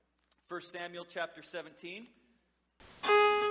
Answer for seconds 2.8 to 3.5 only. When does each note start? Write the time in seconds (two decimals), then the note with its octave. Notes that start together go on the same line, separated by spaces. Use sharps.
3.03 G#4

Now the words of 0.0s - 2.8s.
1 Samuel chapter 17,